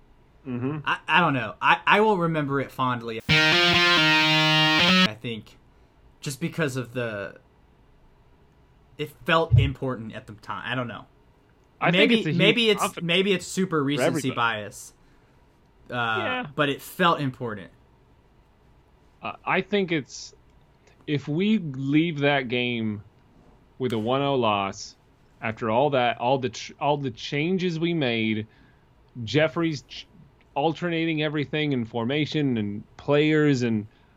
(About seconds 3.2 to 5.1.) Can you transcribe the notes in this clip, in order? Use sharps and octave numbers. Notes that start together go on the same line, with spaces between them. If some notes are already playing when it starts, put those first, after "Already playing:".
D#3
F3
F3
D#3
F3
F#3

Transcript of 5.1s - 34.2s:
I think, just because of the. It felt important at the time. I don't know I maybe think it's maybe it's maybe it's super recency bias. Uh, Yeah. but it felt important. Uh, I think it's if we leave that game with a 1-0 loss after all that, all the ch- all the changes we made, Jeffries' ch- alternating everything in formation and players and